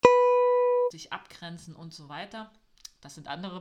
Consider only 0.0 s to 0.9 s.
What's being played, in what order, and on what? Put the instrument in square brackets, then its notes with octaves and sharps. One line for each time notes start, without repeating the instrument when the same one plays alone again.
[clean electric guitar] B4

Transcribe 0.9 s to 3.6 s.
sich abgrenzen und so weiter. Das sind andere